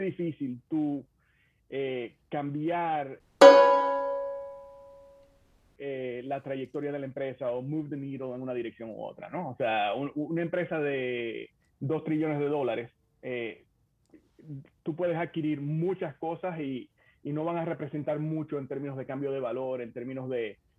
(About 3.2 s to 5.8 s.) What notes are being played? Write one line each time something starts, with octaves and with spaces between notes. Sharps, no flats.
C#4 B4 C#5